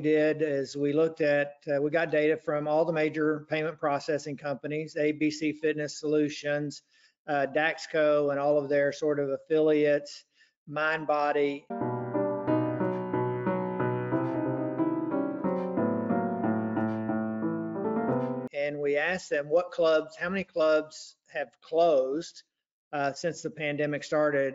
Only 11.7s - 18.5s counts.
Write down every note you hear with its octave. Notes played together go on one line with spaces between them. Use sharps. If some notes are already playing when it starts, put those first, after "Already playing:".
Already playing: G3 A#3
B2
G3 D4
B2 D#4
F#3
B2
F#3
B2
C3 E4
D#4
C3
D#4
D#3 E4
G3 C#4
F#3 C4
A2 B3
F#3 A#3
A2
A2
A2
E3
G3
A3
A#3
C3 B3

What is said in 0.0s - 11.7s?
did is we looked at, uh, we got data from all the major payment processing companies, ABC Fitness Solutions, uh, Daxco, and all of their sort of affiliates, MindBody,